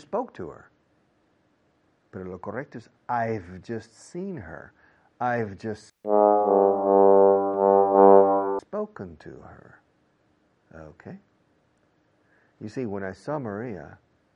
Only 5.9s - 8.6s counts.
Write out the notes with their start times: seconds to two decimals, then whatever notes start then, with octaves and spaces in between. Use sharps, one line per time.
6.07 G#2
6.44 G2
6.81 G2
7.56 G2
7.93 G2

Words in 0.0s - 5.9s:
spoke to her. Pero lo correcto es, I've just seen her, I've just